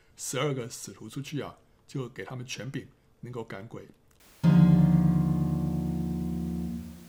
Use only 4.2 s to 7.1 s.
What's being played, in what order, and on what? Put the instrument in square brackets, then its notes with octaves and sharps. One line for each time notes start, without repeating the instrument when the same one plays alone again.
[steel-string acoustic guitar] D#2 D3 F3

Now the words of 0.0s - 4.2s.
十二个使徒出去啊，就给他们权柄，能够赶鬼。